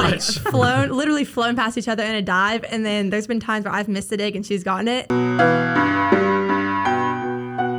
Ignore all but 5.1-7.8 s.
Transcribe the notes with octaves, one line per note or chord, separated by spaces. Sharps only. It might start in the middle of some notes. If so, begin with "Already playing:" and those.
Already playing: B2 F#3
E3 F5
G2
G3
G2
B2 G5
B2
B2 F#5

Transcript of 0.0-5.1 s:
watch. flown, literally flown past each other in a dive. And then there's been times where I've missed a dig and she's gotten it.